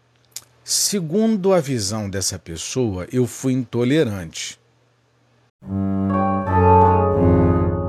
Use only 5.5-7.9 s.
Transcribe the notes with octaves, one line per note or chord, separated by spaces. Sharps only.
G2
C#5 G5
F#2 C#4 A4 D#5 B5
C#3 G#3 D#4
G#1 F2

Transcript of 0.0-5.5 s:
Segundo a visão dessa pessoa, eu fui intolerante.